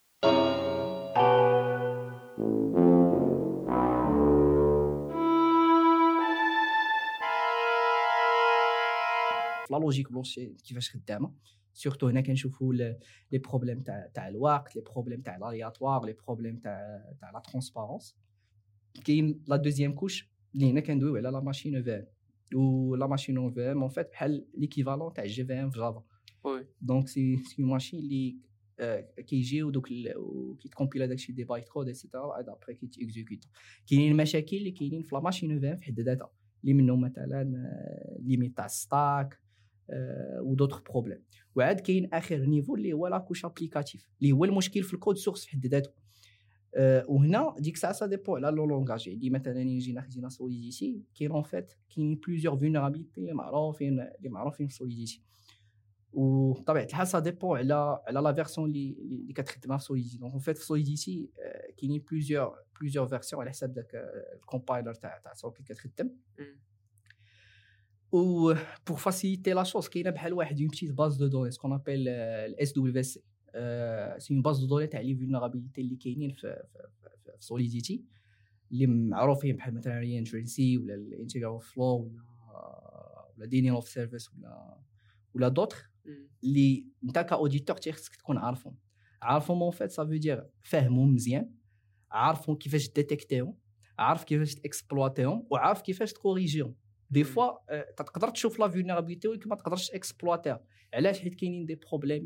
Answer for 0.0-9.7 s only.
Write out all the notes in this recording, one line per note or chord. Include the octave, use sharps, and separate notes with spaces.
F#2 C3 E4 G#4 C#5 E5 A#5
B2 G4 B4 F#5 G#5 A5
A1
F2
F#1
B1
D2
E4
A5
A#4 E5 F5 G#5 B5 C6